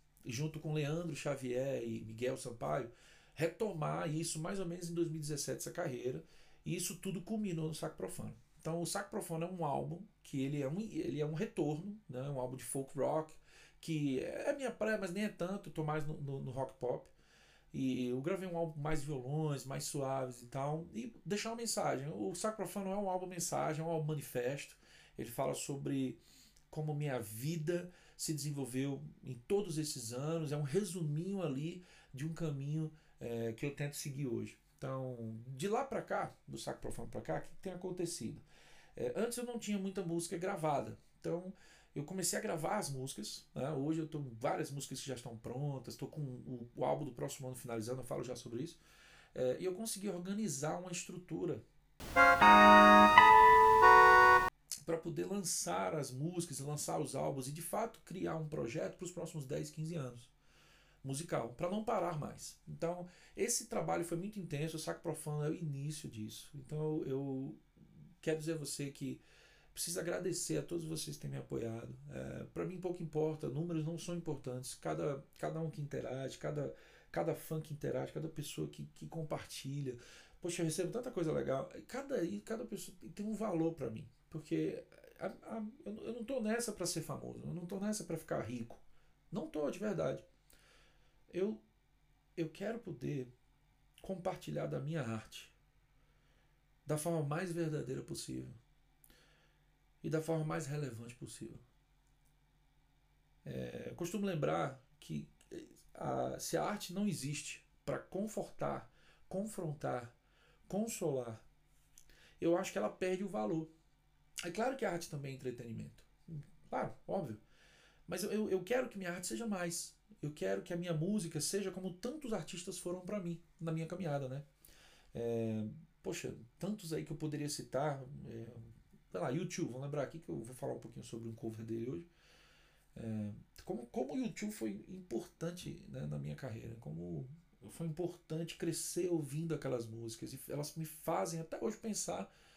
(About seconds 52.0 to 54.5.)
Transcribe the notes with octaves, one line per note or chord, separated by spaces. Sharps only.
C#4 C5 F5
G#3 D#4 F#4 A#5 D#6
A4 A5 B5
F#4 B4 A#5